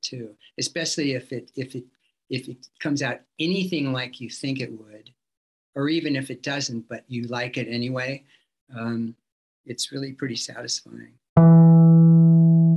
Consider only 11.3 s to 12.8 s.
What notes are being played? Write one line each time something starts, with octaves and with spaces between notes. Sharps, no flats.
E3